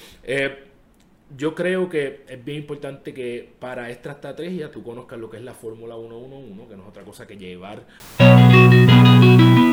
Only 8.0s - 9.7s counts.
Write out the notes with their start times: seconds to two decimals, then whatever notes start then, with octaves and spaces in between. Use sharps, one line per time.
8.20 B2 F#3 B3 C#5
8.37 G#4
8.50 G#4
8.53 F#4
8.72 F#4
8.88 B2 F#3 B3 G#4
9.05 G#4
9.22 F#4
9.39 E4
9.57 B3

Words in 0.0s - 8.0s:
Eh, yo creo que es bien importante que para esta estrategia tú conozcas lo que es la Fórmula 111, que no es otra cosa que llevar